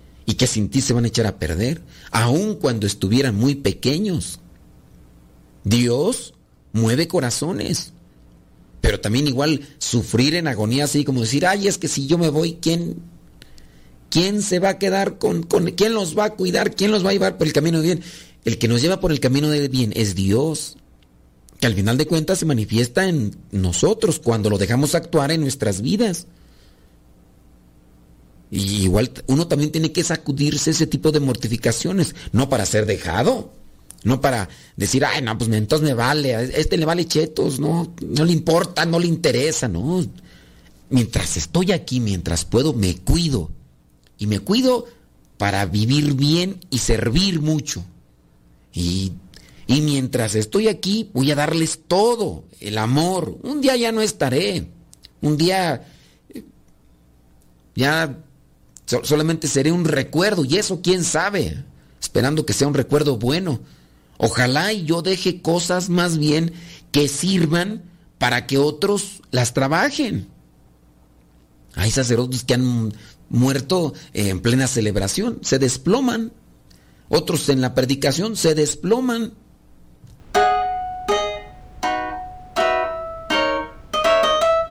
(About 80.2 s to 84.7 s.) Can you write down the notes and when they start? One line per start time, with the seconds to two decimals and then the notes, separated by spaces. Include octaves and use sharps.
80.35 G#4 D#5 F#5
81.08 G#4 D#5
81.83 D#4 F#4 B4
82.56 D#4 F#4 B4 E5
83.30 D#4 A#4 C#5
83.93 D#5
84.04 D#4 A#4 C#5 E5
84.23 D#5
84.41 E5